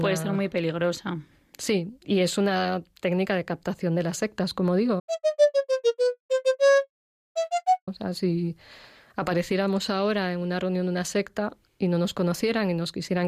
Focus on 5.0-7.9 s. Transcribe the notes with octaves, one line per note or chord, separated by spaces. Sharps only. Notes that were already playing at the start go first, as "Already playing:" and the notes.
E5
D#5
D5
C#5
C5
A#4
B4
C5
C5
C#5
E5
F5
F#5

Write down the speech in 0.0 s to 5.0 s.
puede ser muy peligrosa. Sí, y es una técnica de captación de las sectas, como digo.